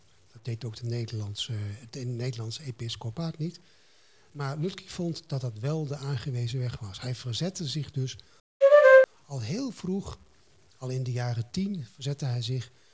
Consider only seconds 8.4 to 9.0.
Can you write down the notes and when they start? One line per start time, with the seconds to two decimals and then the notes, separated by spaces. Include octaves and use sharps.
8.62 C#5
8.70 D5
8.83 C5